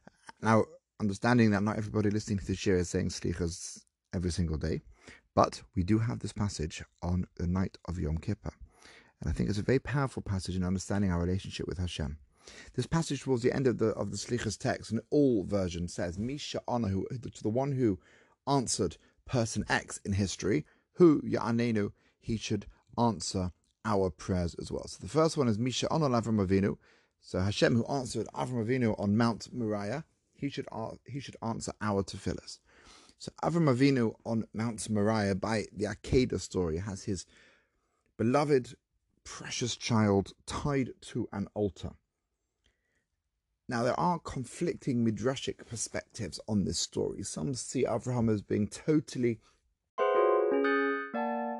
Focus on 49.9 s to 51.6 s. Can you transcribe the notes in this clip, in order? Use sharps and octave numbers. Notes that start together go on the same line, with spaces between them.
G#4 B4 C5 E5 F#5 C6
F4 F#4 G#4 B4 C#5
C#4 G#4
D#6 F#6 G6 A6 C#7
A#3 D5 F#5 G#5 A5